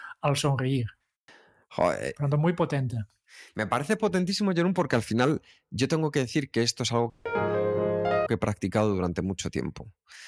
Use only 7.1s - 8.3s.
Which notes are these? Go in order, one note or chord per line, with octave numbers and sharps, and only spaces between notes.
A#4
G#2 F3 G#3 G#4
C5
G#2 F3 G#3
F5
D#5